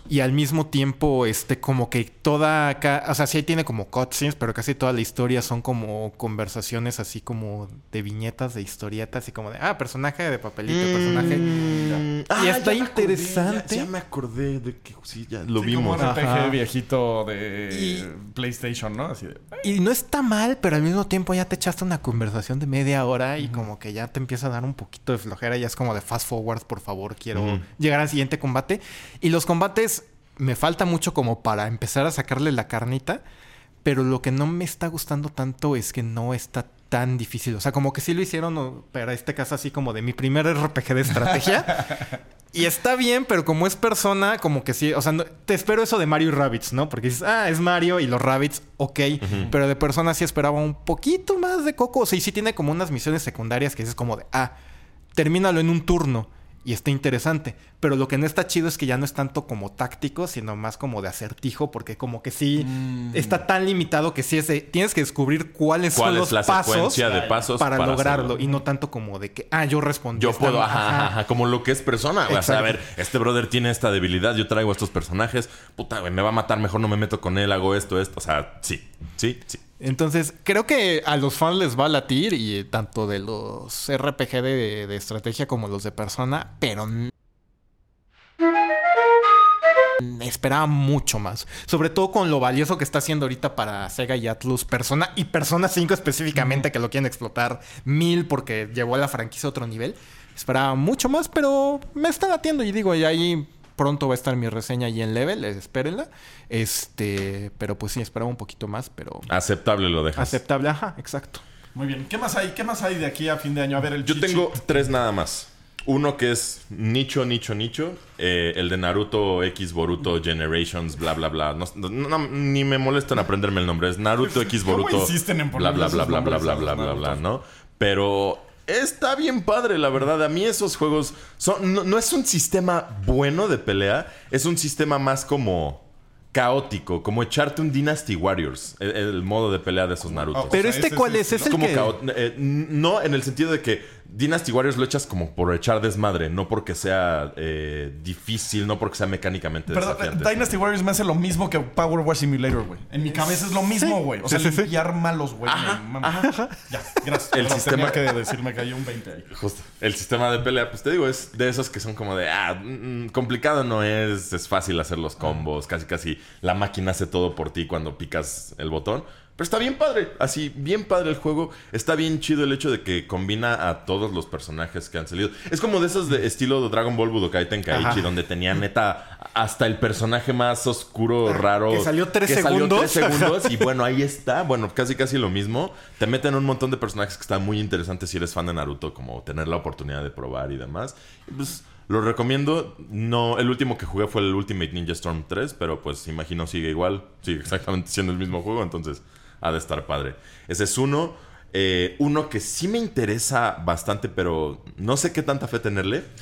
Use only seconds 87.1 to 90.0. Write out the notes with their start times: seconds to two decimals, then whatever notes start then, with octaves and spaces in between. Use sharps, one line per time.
88.40 E4
88.54 G#5
88.69 D#5
88.83 F5
88.96 A#4
89.22 D#6
89.63 E5
89.76 C5